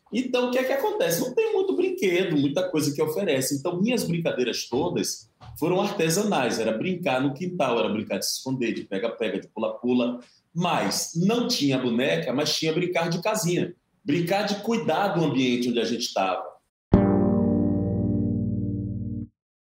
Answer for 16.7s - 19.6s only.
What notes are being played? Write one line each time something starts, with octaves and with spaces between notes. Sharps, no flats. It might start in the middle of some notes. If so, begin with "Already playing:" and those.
A#1 G2 A#2 G3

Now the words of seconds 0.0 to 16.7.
Então, o que é que acontece? Não tem muito brinquedo, muita coisa que oferece. Então, minhas brincadeiras todas foram artesanais. Era brincar no quintal, era brincar de se esconder, de pega-pega, de pula-pula. Mas não tinha boneca, mas tinha brincar de casinha. Brincar de cuidar do ambiente onde a gente estava